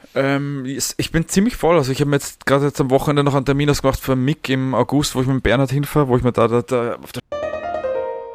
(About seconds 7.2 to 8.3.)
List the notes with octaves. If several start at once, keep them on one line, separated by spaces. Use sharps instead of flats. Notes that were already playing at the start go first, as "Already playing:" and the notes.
D5
D#5
D#5
F5
D#5
C5
A#4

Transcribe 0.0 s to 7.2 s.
Ähm, ich bin ziemlich voll. Also ich habe mir jetzt gerade jetzt am Wochenende noch einen Termin ausgemacht für Mick im August, wo ich mit Bernhard hinfahre, wo ich mir da, da, da auf der